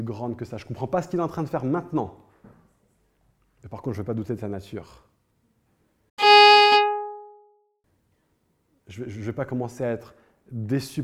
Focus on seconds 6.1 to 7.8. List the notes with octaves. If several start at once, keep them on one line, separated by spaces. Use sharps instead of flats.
G#4